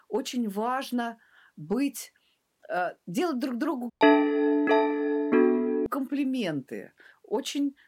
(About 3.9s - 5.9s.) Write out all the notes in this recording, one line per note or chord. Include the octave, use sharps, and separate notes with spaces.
D4 A4 E5 A5
D4 A4 E5 A5
B3 D4 F#4 A4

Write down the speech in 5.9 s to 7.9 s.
комплименты, очень